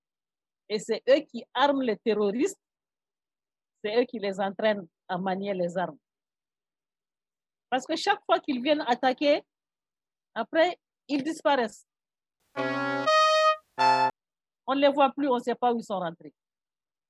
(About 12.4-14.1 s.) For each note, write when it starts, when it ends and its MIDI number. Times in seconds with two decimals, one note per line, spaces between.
12.57 13.01 48
12.57 13.01 61
13.06 13.50 75
13.78 14.08 48
13.78 14.08 77
13.78 14.08 81